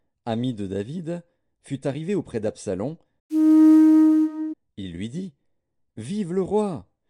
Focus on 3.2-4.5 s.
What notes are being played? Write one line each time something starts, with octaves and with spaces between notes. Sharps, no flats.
D#4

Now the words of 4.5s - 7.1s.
il lui dit, Vive le roi!